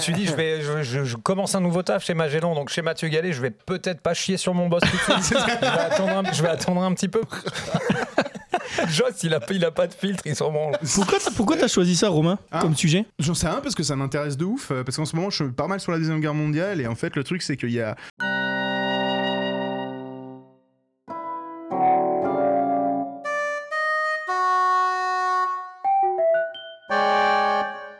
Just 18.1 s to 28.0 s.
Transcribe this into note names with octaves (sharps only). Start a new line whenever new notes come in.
C3 G3 A#5 F#6
E4 B4
D3 F#3 C4
C#3 G3 D5 F5
D5
D#5
F#4
G5
F#4
E5
F#6
G7
G#3 C#5 D5 G5